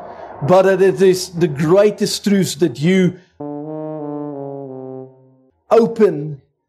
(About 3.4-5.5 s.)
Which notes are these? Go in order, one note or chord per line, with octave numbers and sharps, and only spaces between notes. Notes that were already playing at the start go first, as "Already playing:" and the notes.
Already playing: D3
D#3
D3
C#3
C3